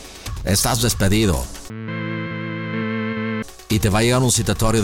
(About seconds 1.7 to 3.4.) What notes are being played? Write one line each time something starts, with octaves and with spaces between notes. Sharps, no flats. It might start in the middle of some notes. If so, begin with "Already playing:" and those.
Already playing: A2
E3 C5
A2
A3
A2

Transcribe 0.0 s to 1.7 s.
Estás despedido